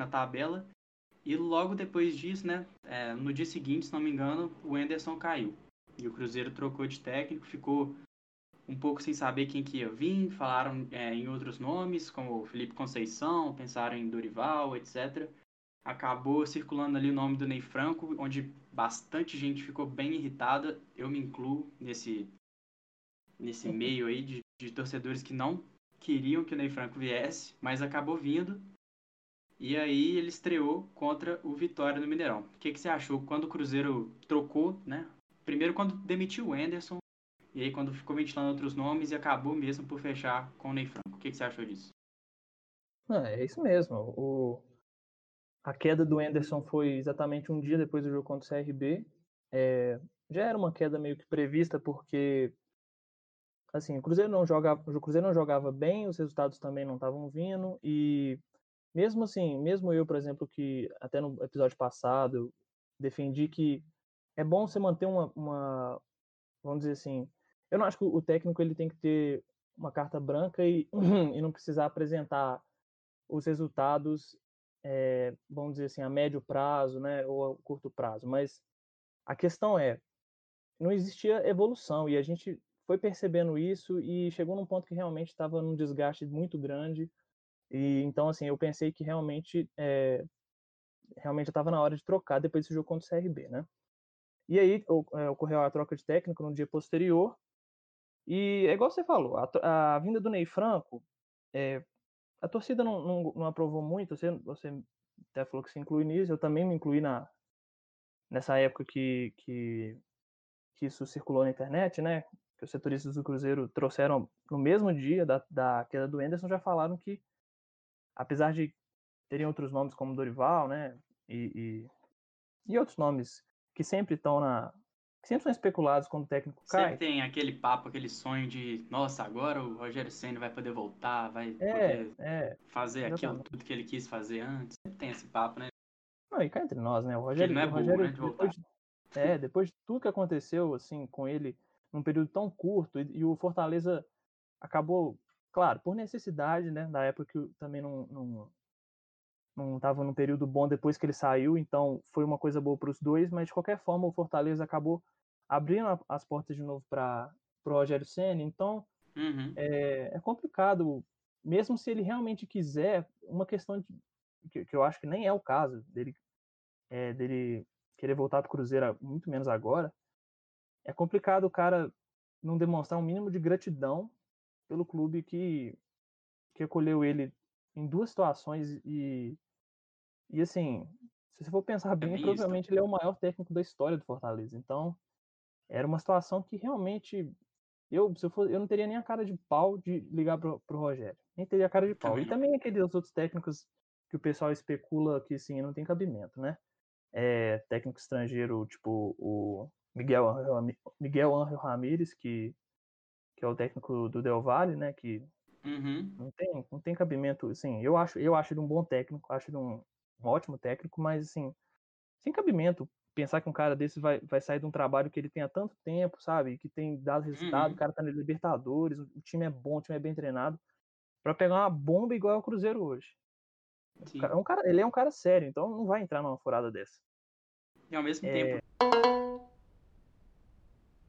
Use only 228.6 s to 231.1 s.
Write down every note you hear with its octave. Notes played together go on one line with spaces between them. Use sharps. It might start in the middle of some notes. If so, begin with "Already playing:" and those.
B3
A#3
B3